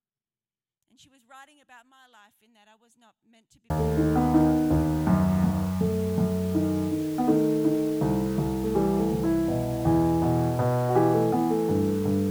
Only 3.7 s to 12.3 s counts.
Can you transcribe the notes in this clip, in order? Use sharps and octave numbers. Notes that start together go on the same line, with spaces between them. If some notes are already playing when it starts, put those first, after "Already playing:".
Already playing: D#2
A3
D#3 A3
B3
D#3
D#2
F#2
F#2
F#2 A3
F#2
D#3
D#3
B3
D#3 A3
D#3
C2
C2
A3
E3 G3
A3
C2
E4
B2
E2
B2
B2
F#4
E3 G4
A3
E3 B3
A3
G2
G2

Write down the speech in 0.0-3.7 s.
And she was writing about my life in that I was not meant to be